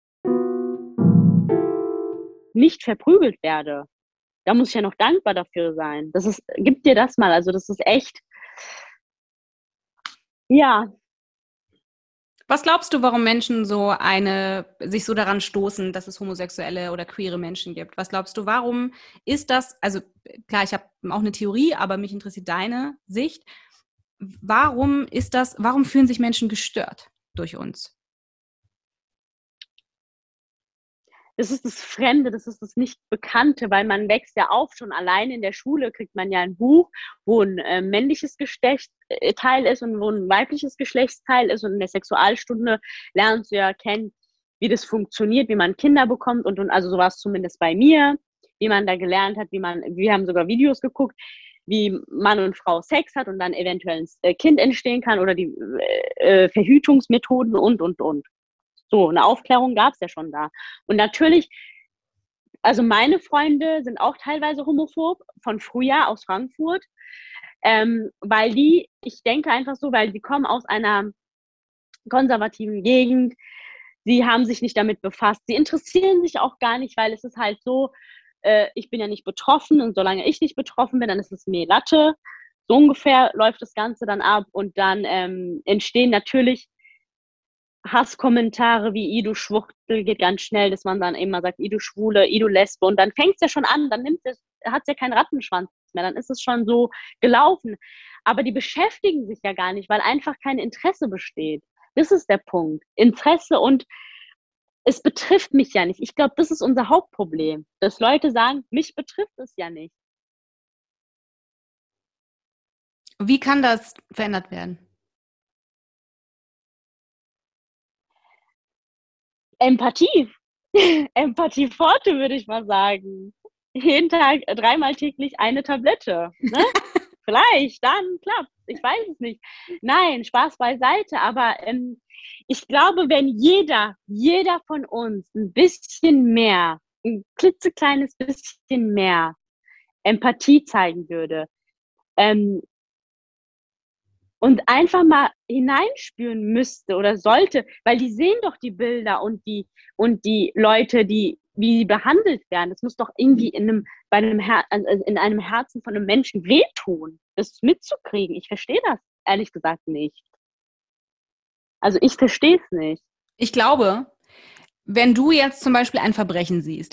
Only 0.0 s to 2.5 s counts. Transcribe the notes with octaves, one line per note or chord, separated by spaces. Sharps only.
B3 F4 F#4
A2 C#3 E3 F3 G3 A#3
E4 F4 G4 A4